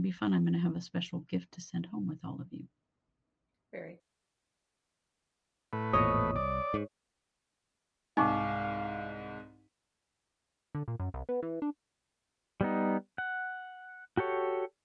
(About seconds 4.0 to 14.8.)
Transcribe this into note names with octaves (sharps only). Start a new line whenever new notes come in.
A2 B4
G#1 E2 A#2 C#5 D#5 D#6
C2 D5
G#2
C2 G#2 D#4 F5 G#5 C#6 D6
D3
A#2
F#2
C2
B3
E3
D4
G3 B3 D#4
F#5
F#4 G4 A4 C#5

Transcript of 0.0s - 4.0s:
to be fun. I'm going to have a special gift to send home with all of you. very